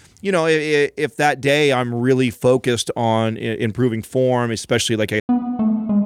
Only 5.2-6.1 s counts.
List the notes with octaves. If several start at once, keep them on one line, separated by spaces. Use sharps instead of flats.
B3
A3
G#3